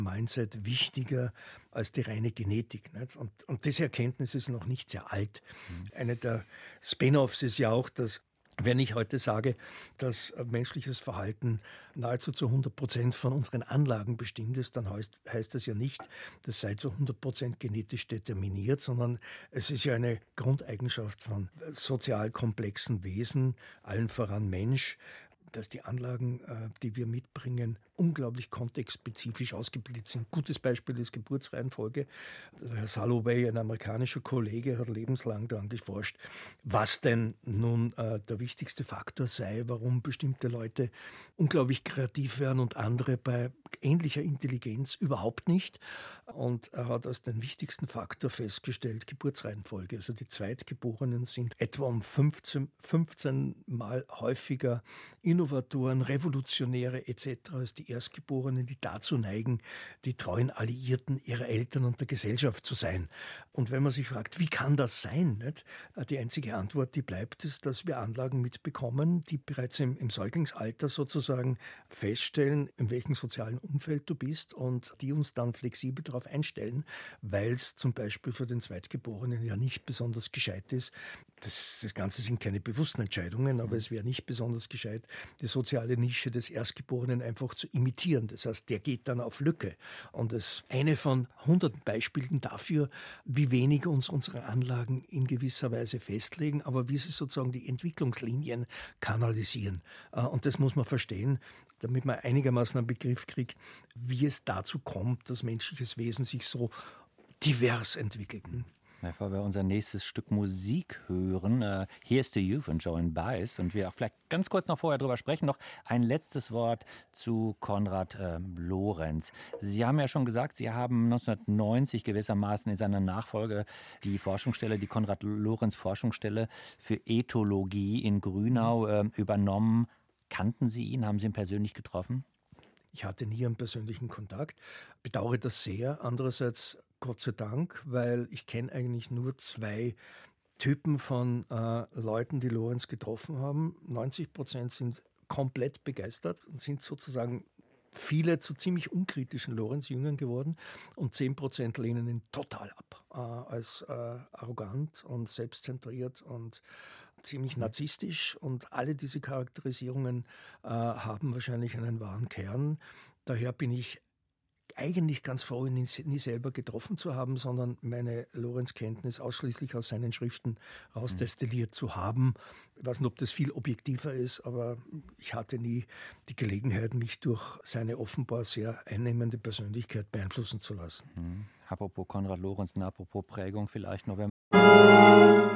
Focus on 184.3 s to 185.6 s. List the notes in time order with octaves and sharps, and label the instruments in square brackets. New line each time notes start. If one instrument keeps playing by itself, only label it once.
[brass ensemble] A2 G#3 [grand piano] G3 [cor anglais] G#4 [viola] F5